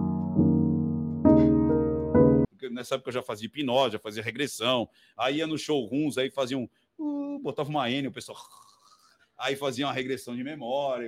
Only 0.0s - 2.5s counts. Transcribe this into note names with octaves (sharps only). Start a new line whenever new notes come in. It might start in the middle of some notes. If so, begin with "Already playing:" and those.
Already playing: F#2 D#3 F#3 A#3
F#2 D#3 F#3 A#3
D#2 C#3 G#3 D#4
A#4
D#2 C#3 G#3 B4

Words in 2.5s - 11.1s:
Porque nessa época eu já fazia hipnose, já fazia regressão. Aí ia no showrooms, aí fazia um. uh, botava uma N, o pessoal. Aí fazia uma regressão de memória.